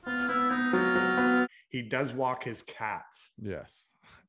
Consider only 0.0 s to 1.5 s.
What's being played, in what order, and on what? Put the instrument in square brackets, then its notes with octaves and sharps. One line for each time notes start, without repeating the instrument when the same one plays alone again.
[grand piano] B3 [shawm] F4
[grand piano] B3 [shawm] E4
[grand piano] B3 [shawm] D#4
[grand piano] F#3 [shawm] F4
[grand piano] F#3
B3